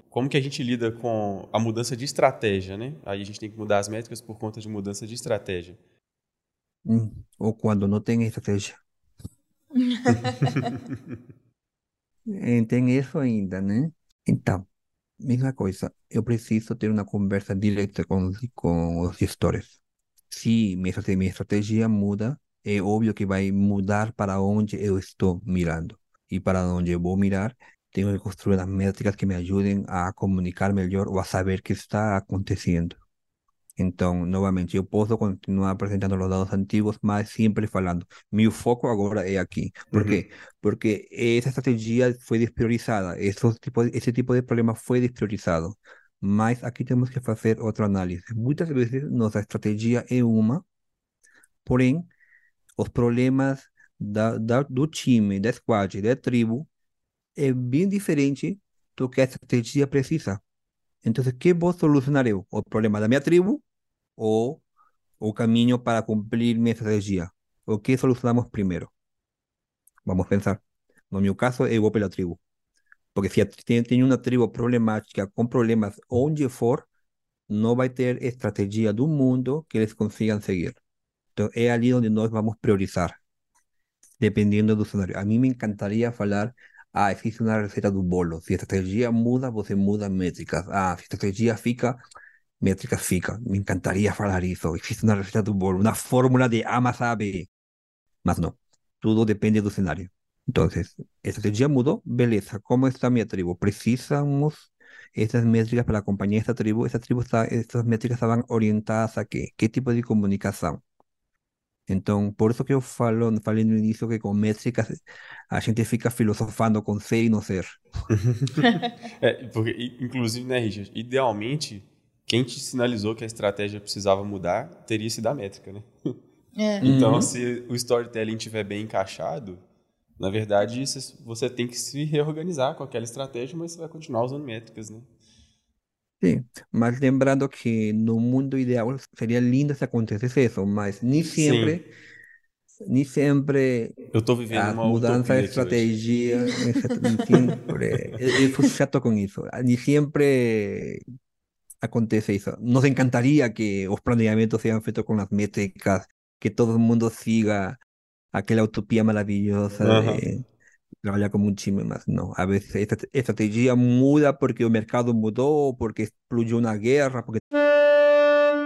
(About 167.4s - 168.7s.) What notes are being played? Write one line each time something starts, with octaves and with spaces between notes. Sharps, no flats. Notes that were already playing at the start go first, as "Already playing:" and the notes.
D4